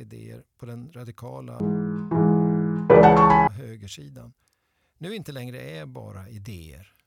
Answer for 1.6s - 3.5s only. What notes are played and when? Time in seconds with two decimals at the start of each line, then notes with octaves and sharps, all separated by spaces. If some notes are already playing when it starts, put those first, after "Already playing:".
Already playing: G#2 E3
2.11 G#2 E3
2.90 C#2 C#3 E3 B4 D5
3.03 F#5 A5
3.17 A5 C#6
3.30 G#5 B5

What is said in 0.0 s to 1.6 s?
idéer på den radikala